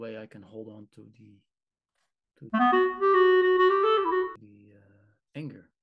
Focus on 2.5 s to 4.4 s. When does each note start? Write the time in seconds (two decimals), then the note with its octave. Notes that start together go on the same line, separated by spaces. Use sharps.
2.53 A3
2.59 B3
2.72 F#4
3.00 G4
3.14 F#4
3.42 F#4
3.58 F#4
3.70 G4
3.84 A4
3.98 G4
4.05 E4
4.11 F#4